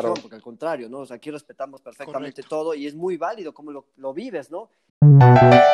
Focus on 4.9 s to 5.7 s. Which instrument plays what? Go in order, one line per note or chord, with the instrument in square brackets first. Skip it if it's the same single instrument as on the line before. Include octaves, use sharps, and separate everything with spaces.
[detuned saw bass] D3
C#3
[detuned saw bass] B2 [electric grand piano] F#5 A5
[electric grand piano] E5 G5
[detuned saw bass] B2
[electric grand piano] D5 F#5